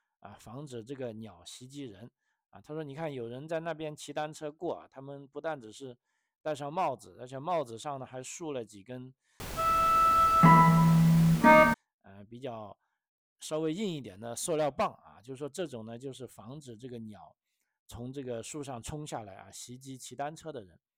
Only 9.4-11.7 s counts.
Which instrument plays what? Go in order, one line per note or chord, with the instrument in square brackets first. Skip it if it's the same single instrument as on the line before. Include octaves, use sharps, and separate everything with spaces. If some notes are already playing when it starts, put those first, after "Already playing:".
[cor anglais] E5
[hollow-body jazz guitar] E3 A#3 B5
[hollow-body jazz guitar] A#3 [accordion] D#4 [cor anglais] D5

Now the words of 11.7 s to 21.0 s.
呃，比较。”稍微硬一点的塑料棒啊，就是说这种呢，就是防止这个鸟从这个树上冲下来啊，袭击骑单车的人